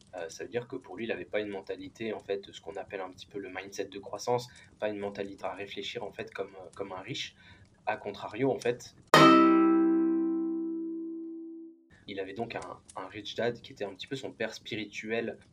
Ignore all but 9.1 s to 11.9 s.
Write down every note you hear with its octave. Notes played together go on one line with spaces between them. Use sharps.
G3 C4 E4 D#5